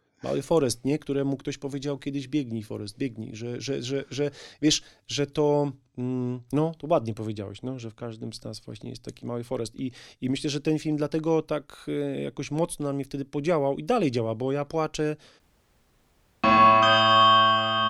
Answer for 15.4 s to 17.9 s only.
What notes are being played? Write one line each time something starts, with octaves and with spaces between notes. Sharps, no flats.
A2 C#5 C#6
D#6 G6 G7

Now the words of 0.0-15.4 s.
Mały Forest, nie? Któremu ktoś powiedział kiedyś biegnij, Forest, biegnij, że, że, że, że wiesz, że to, mm, no, to ładnie powiedziałeś, no, że w każdym z nas właśnie jest taki mały Forest i, i myślę, że ten film dlatego tak e, jakoś mocno na mnie wtedy podziałał i dalej działa, bo ja płaczę,